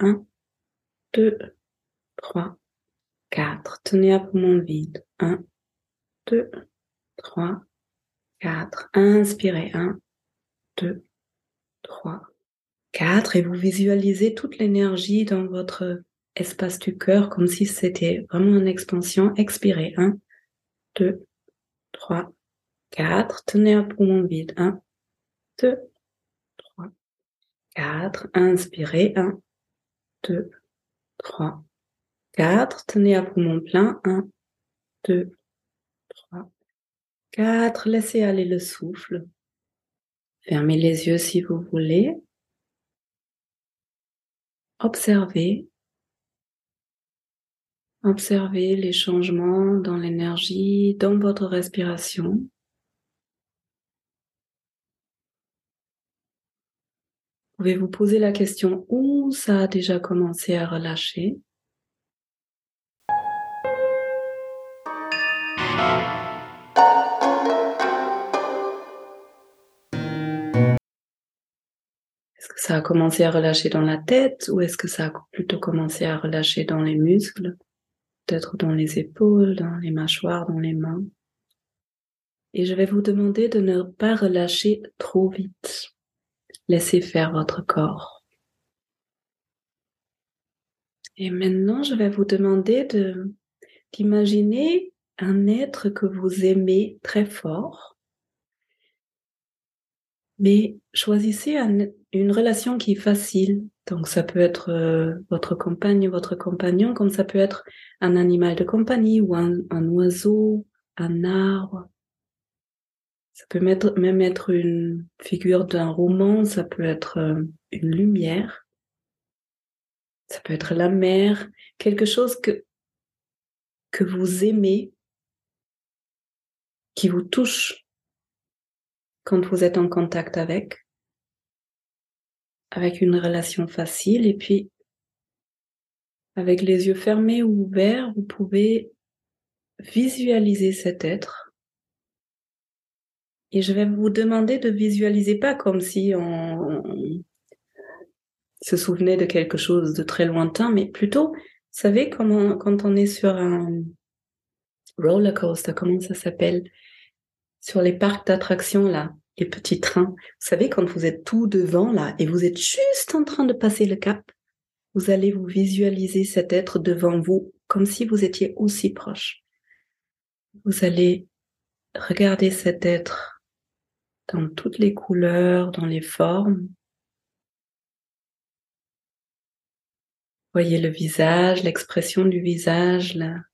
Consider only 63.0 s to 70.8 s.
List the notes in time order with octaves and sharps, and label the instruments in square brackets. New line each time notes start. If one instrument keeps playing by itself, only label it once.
[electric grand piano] G#5
C5
[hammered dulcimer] D#4 D5 C#6
[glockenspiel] A6 D#7 F7
[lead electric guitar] D#2 A#2 [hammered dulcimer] F#3 [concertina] C6 D6 F#6
[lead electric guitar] F2 B2 [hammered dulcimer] F#4 B4 [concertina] A4 E5 F5
[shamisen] D5 F#5 A#5
C#4 F4 C#5
A#4 E5
G3 C4 F#4
G4 C5 D5
[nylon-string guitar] D#3
B2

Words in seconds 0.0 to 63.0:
1, 2, 3, 4. Tenez à poumon vide. 1, 2, 3, 4. Inspirez. 1, 2, 3, 4. Et vous visualisez toute l'énergie dans votre espace du cœur comme si c'était vraiment une expansion. Expirez. 1, 2, 3, 4. Tenez un poumon vide. 1, 2, 3, 4. Inspirez. 1, 2, 3, 4. Tenez un poumon plein. 1, 2, 3, 4. Laissez aller le souffle. Fermez les yeux si vous voulez. Observez. Observez les changements dans l'énergie, dans votre respiration. Pouvez-vous poser la question où ça a déjà commencé à relâcher?